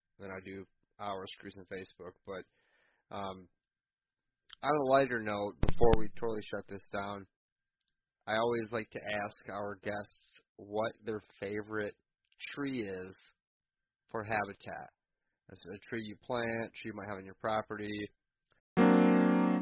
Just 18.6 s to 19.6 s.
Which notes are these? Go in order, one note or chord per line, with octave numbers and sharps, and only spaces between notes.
F#3 A#3 C4 D4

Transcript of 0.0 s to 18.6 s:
than I do hours cruising Facebook. But um, on a lighter note, before we totally shut this down, I always like to ask our guests what their favorite tree is for habitat. That's a tree you plant, tree you might have on your property.